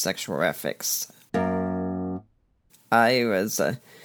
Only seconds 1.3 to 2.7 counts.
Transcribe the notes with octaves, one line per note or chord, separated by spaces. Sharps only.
F#2 A#3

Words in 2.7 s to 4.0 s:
I was, uh,